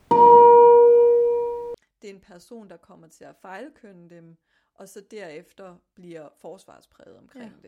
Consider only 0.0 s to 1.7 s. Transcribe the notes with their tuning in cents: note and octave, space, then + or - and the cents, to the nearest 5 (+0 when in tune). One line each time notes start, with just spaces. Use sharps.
A#4 +35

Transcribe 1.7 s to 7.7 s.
Det er en person, der kommer til at fejlkønne dem, og så derefter bliver forsvarspræget omkring ja.